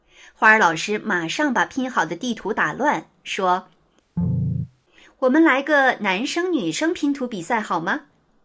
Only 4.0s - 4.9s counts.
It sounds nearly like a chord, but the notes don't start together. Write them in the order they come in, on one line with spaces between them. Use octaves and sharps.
F3 F#2 D3 B2